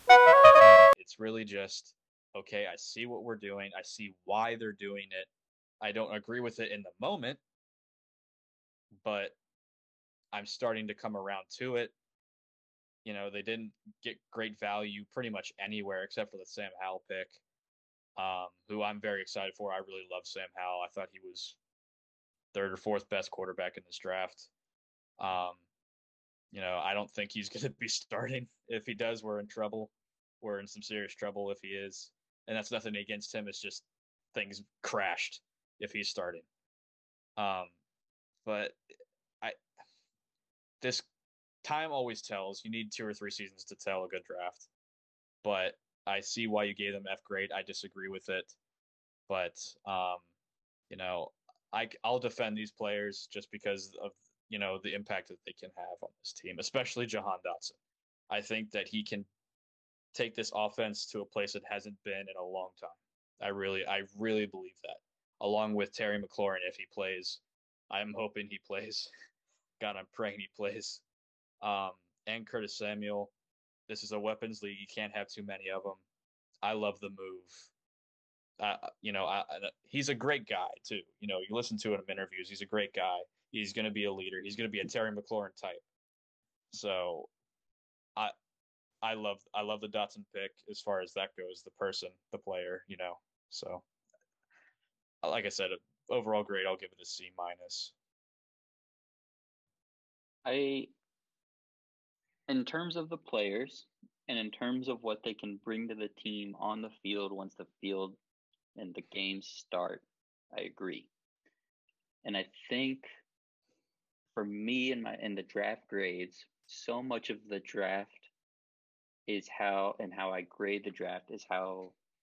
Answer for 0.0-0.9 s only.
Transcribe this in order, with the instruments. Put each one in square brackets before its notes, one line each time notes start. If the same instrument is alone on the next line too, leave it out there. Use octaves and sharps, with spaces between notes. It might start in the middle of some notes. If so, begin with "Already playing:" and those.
[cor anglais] B4 [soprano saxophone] F#5
[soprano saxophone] E5
[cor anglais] C#5
[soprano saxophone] D#5
[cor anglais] C#5 [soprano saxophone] D#5
[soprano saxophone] E5
[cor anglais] C#5